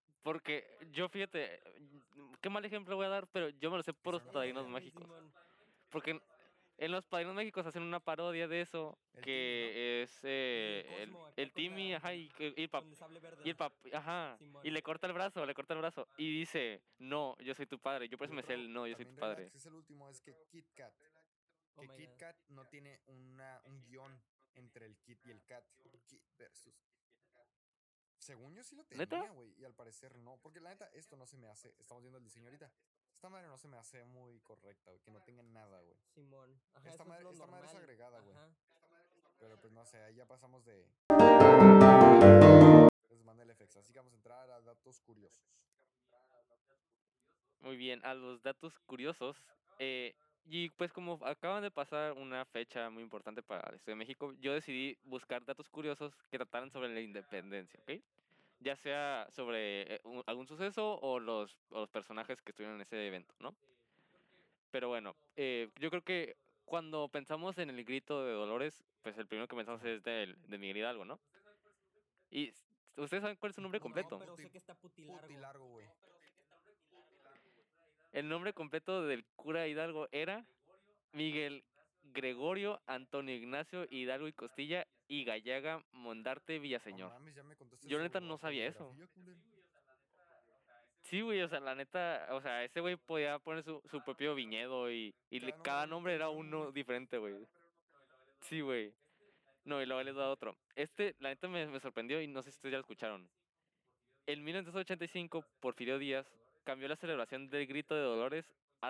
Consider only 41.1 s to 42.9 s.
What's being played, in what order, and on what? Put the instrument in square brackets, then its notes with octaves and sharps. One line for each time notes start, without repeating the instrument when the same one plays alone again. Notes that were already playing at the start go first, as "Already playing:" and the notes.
Already playing: [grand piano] D4 D#4 G4
[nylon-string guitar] A#3 [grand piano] A#4
[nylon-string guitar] C3 [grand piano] A4
[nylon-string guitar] G3 [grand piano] A4
[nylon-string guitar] C3 [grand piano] G4
[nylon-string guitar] A#3 [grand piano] F4
[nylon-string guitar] G2 [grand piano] A4
[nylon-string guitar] D#3 [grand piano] F4
[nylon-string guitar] D4 [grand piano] D#4
[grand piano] A#3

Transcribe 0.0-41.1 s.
porque yo fíjate, mm, qué mal ejemplo voy a dar, pero yo me lo sé por los padrinos mágicos. Porque en, en los padrinos mágicos hacen una parodia de eso, El que es eh, el, Timmy, la- ajá, y, y el pap- Con el sable verde. y el pap- ajá, Simón. y le corta el brazo, le corta el brazo, y dice, no, yo soy tu padre, yo por eso me sé el no, yo soy tu padre. es el último, es que Kit Kat. Oh Que Kit. Kat no tiene una, un guion entre el Kit y el Cat. Kit versus. Según yo sí lo ¿Neta? tenía, güey. Y al parecer no. Porque la neta, esto no se me hace. Estamos viendo el diseño ahorita. Esta madre no se me hace muy correcta, güey. Que no tenga nada, güey. Simón. Ajá, Esta es madre- lo esta madre es agregada, güey. Pero pues no sé, ahí ya pasamos de.